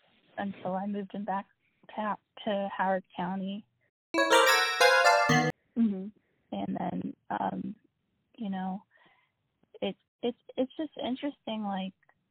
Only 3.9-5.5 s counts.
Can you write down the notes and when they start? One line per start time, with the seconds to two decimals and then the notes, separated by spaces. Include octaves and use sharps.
4.14 E4 C#5
4.30 A4 A#4 C5 A#5 B5 D6
4.46 F#5 E6 G#6 A#6 D7
4.80 B4 C5 F5 G#5 F6 G#6
5.05 D5 F5 A5
5.29 D#3 B3 C7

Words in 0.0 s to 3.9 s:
until I moved him back to, to Howard County.